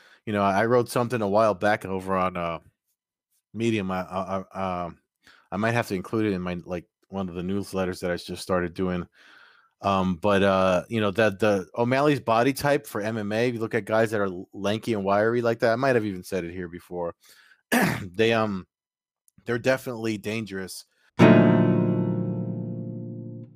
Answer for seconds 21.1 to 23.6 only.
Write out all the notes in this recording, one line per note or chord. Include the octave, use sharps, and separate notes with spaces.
A#2 D3 F3 F#3 A3 D#4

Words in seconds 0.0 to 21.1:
you know, I wrote something a while back over on uh, Medium. I, I, I, um, I might have to include it in my like one of the newsletters that I just started doing. Um, but uh, you know that the O'Malley's body type for MMA. If you look at guys that are lanky and wiry like that, I might have even said it here before. they um, they're definitely dangerous